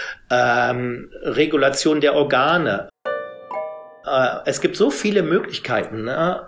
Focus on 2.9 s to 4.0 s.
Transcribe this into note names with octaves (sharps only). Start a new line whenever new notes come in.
C5 D5
D#5 G5 B5